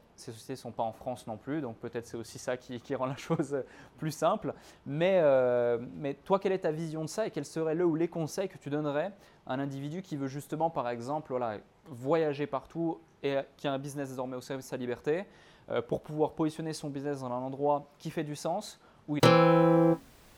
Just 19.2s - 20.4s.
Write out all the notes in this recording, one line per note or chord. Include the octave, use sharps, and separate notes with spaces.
E3 C4